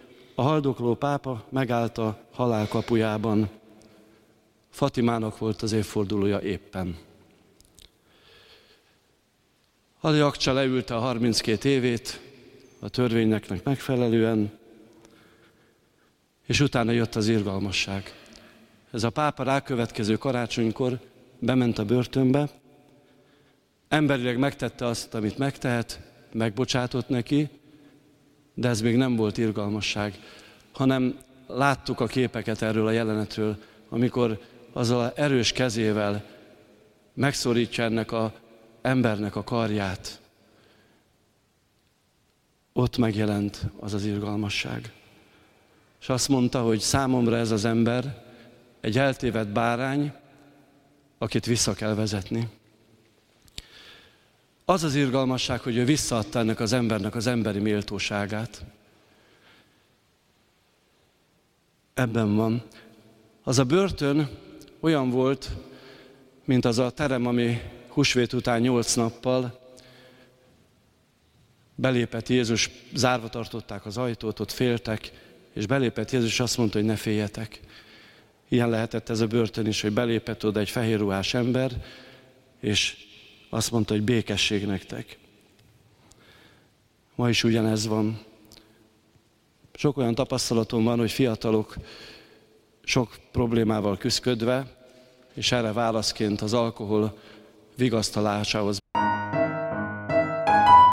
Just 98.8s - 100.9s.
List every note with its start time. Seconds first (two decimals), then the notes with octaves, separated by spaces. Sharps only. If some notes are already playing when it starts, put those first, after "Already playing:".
98.95 G#2 A#5
99.33 D#3 E5
99.71 G#2
100.09 D#3 E5
100.47 G#2 G#5
100.66 B5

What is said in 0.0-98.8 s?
a haldokló pápa megállt a halál kapujában. Fatimának volt az évfordulója éppen. Ali Akcsa leülte a 32 évét a törvényeknek megfelelően, és utána jött az irgalmasság. Ez a pápa rákövetkező karácsonykor bement a börtönbe, emberileg megtette azt, amit megtehet, megbocsátott neki, de ez még nem volt irgalmasság, hanem láttuk a képeket erről a jelenetről, amikor azzal erős kezével megszorítja ennek a embernek a karját. Ott megjelent az az irgalmasság. És azt mondta, hogy számomra ez az ember egy eltévedt bárány, akit vissza kell vezetni. Az az irgalmasság, hogy ő visszaadta ennek az embernek az emberi méltóságát. Ebben van. Az a börtön olyan volt, mint az a terem, ami húsvét után nyolc nappal belépett Jézus, zárva tartották az ajtót, ott féltek, és belépett Jézus, azt mondta, hogy ne féljetek. Ilyen lehetett ez a börtön is, hogy belépett oda egy fehér ruhás ember, és azt mondta, hogy békesség nektek. Ma is ugyanez van. Sok olyan tapasztalatom van, hogy fiatalok sok problémával küzdködve, és erre válaszként az alkohol vigasztalásához